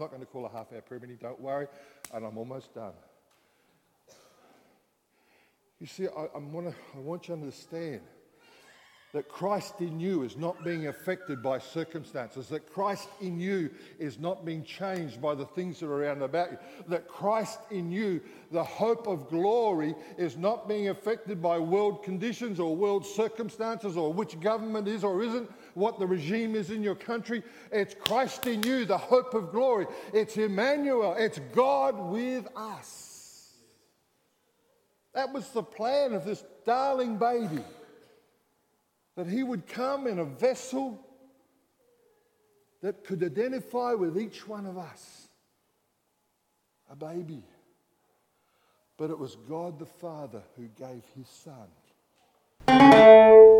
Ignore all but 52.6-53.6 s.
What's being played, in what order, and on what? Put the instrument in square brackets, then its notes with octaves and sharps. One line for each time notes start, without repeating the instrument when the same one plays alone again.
[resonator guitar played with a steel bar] C4
C#4
A3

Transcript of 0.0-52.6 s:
not going to call a half hour prayer meeting, don't worry, and I'm almost done. You see, I, I, wanna, I want you to understand that Christ in you is not being affected by circumstances, that Christ in you is not being changed by the things that are around about you, that Christ in you, the hope of glory, is not being affected by world conditions or world circumstances or which government is or isn't, what the regime is in your country. It's Christ in you, the hope of glory. It's Emmanuel, it's God with us. That was the plan of this darling baby that he would come in a vessel that could identify with each one of us. A baby. But it was God the Father who gave his son.